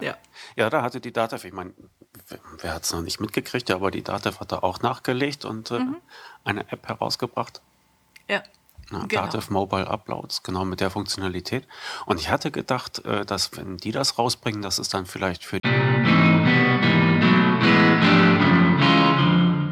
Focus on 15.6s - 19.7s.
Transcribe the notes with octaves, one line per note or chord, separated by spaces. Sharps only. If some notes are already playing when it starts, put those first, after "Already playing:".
C2 A#2 G3
G#2 E3 A3 C4 D#4
C2 B2 G3 B3
G#2 E3 G3 A#3 D#4
B2 F#3 A3
A2 E3 G#3 B3
G#2 F3 A3 D4 G4
F#2 C#3 F3 A3
C#3 E3 G#3 C#4 F4
F2 D3 F3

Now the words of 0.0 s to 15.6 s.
ja. Ja. da hatte die DATEV, ich meine, wer hat es noch nicht mitgekriegt, aber die DATEV hat da auch nachgelegt und äh, mhm. eine App herausgebracht. Ja. Na, genau. Dativ Mobile Uploads, genau mit der Funktionalität. Und ich hatte gedacht, äh, dass wenn die das rausbringen, dass es dann vielleicht für